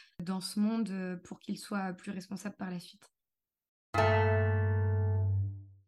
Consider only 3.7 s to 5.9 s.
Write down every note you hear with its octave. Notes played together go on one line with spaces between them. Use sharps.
G2 A#2 A3